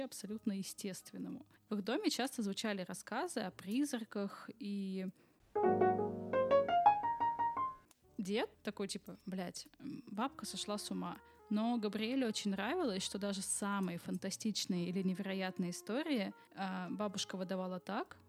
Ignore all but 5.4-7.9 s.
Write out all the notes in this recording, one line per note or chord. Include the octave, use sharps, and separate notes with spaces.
G#4
G#2 F#3 A#3 F#4
F#4
G#4
C5
C#5
F5
G#5
A#5
A#5
A#5
C6